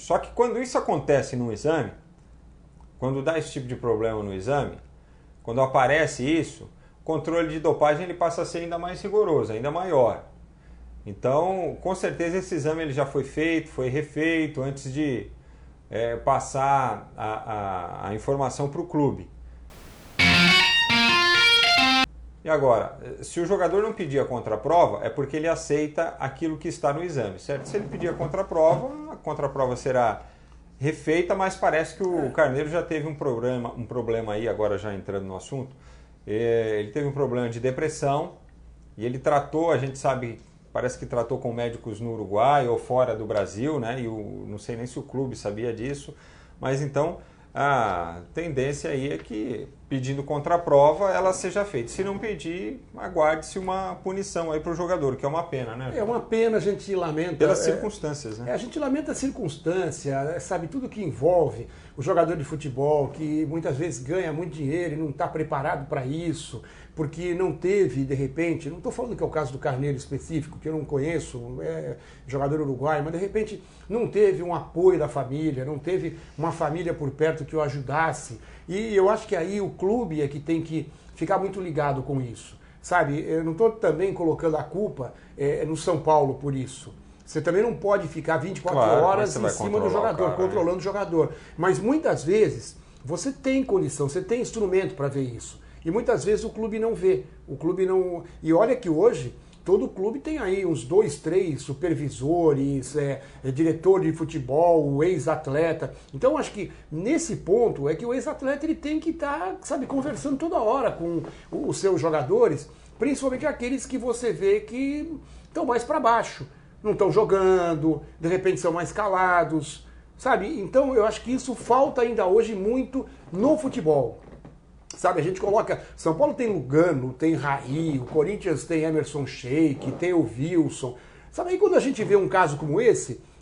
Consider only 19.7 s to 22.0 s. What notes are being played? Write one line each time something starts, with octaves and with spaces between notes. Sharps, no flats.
F2
F3
F#4
A#5
A#3
F4
A#4
F5
C4